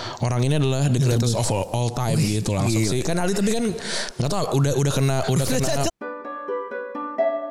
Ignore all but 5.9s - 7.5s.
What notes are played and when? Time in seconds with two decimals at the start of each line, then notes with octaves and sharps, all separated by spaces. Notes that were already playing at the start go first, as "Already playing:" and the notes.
6.01 D4 B4 D5
6.24 D4 C#5
6.48 G4 B4
6.71 B4 C#5
6.95 D4
7.18 D4 C#5 E5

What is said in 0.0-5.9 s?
orang ini adalah the greatest of all, all time gitu langsung sih. Kan Ali tapi kan nggak tahu udah udah kena udah kena cacat.